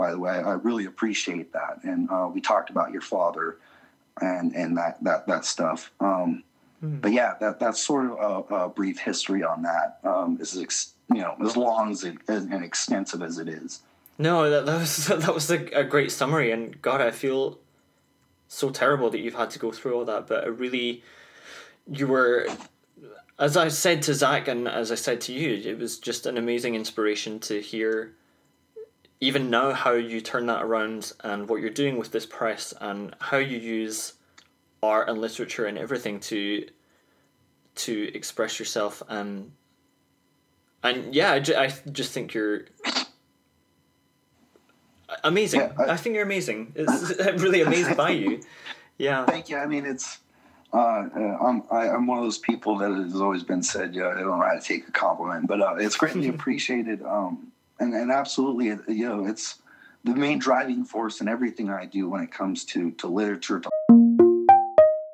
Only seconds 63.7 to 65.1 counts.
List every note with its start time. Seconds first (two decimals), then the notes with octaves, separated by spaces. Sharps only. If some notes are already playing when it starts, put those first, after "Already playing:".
Already playing: D#5
63.89 A#3
64.19 F4
64.49 G5
64.78 D#5